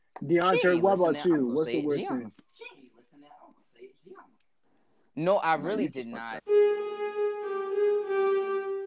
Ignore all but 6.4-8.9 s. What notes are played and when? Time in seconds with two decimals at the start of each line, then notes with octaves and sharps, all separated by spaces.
6.48 G#4
6.79 G#4
7.42 G4
7.72 G#4
8.03 G4